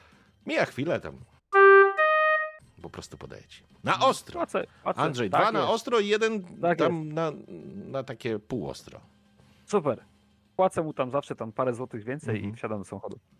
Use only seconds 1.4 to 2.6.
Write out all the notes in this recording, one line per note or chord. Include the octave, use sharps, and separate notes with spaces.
G4
D#5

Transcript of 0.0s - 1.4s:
Mija chwilę tam,